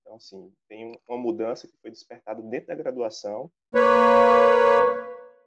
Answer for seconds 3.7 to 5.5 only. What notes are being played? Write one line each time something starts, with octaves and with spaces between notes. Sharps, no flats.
A#3 B4 C#5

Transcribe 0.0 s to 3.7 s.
Então, assim, tem uma mudança que foi despertada dentro da graduação